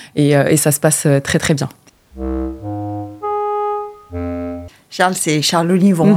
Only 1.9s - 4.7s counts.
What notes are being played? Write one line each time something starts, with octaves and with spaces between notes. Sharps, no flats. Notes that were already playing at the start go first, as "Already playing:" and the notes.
C2
G#2
G#4
F2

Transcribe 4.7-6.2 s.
Charles, c'est Charles Olivon.